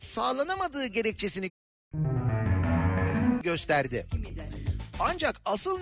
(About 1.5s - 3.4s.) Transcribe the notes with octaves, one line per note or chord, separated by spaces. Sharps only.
D#3
C3
B2
A2
F#2
E2
F#2
F#2
D#3
A3
B3